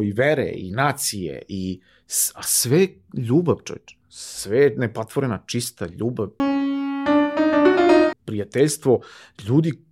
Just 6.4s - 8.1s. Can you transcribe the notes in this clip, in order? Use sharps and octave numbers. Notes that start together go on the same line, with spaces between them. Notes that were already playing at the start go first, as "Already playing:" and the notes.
Already playing: C#4
D4
D#4
D4
F#4
F4
D#4